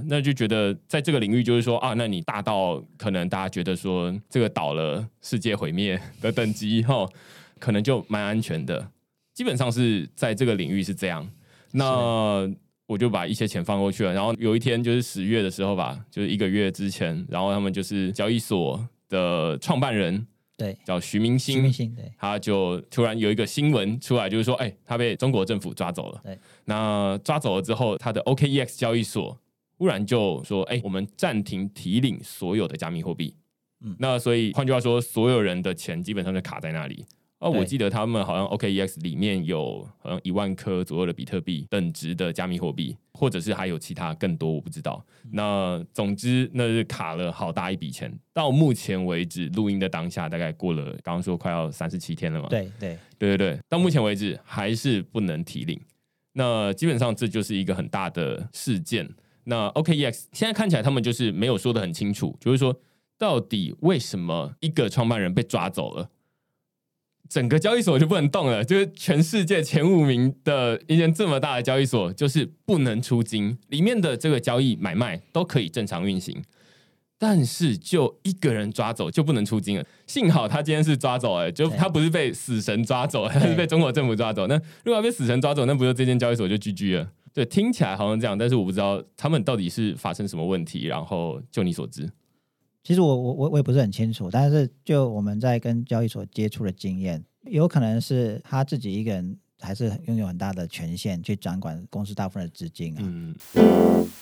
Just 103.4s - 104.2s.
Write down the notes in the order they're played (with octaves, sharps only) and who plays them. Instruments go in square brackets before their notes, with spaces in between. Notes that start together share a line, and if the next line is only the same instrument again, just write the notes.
[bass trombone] F2 [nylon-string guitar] G3 A3 B3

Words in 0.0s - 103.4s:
那就觉得在这个领域，就是说啊，那你大到可能大家觉得说这个倒了，世界毁灭的等级哈，可能就蛮安全的。基本上是在这个领域是这样。那我就把一些钱放过去了。然后有一天就是十月的时候吧，就是一个月之前，然后他们就是交易所的创办人。对，叫徐明星，徐明星，对，他就突然有一个新闻出来，就是说，哎，他被中国政府抓走了。对，那抓走了之后，他的 OKEX 交易所 忽然就说，哎，我们暂停提领所有的加密货币。嗯，那所以换句话说，所有人的钱基本上就卡在那里。哦，我记得他们好像 OKEX 里面有好像一万颗左右的比特币等值的加密货币，或者是还有其他更多，我不知道。那总之那是卡了好大一笔钱。到目前为止，录音的当下大概过了，刚刚说快要三十七天了嘛？对对对对对，到目前为止还是不能提领。那基本上这就是一个很大的事件。那 OKEX 现在看起来他们就是没有说的很清楚，就是说 到底为什么一个创办人被抓走了？整个交易所就不能动了，就是全世界前五名的一间这么大的交易所，就是不能出金，里面的这个交易买卖都可以正常运行，但是就一个人抓走就不能出金了。幸好他今天是抓走，了，就他不是被死神抓走，他是被中国政府抓走。那如果被死神抓走，那不就这间交易所就 GG 了？对，听起来好像这样，但是我不知道他们到底是发生什么问题。然后就你所知。其实我我我我也不是很清楚，但是就我们在跟交易所接触的经验，有可能是他自己一个人还是拥有很大的权限去掌管公司大部分的资金啊。